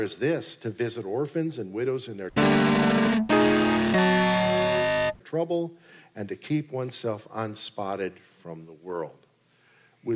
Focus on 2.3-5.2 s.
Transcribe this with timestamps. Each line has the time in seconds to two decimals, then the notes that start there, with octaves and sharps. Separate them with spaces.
2.37 D3 G3 A3 A#3
3.30 A3 D#4 F4 G#4
3.94 F#3 D#5 A5